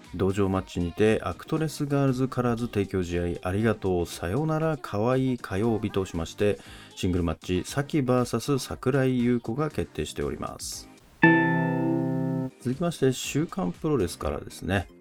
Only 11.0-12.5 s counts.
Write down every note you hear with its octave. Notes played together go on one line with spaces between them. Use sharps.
C3 E3 A5